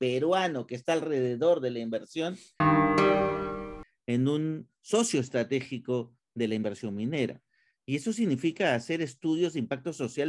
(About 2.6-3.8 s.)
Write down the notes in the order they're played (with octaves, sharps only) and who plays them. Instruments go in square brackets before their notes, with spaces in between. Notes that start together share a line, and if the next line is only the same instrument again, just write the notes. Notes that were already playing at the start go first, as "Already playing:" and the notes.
Already playing: [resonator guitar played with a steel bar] G2 D#3
G3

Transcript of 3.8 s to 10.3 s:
en un socio estratégico de la inversión minera. Y eso significa hacer estudios de impacto social